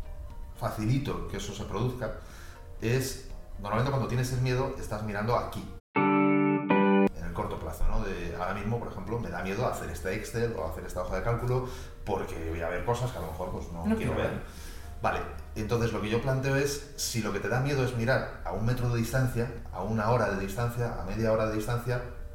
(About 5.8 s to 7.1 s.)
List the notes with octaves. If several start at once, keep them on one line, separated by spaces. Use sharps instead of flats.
D3 G3 D4 A4
G3 D4 B4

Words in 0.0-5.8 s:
facilito que eso se produzca es normalmente cuando tienes el miedo estás mirando aquí,